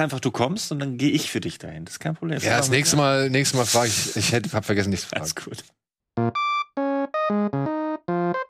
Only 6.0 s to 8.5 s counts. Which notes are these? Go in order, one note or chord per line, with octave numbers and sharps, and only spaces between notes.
A#2
D6
C#4
D#5
G#3
C#3
D#4
F3
C5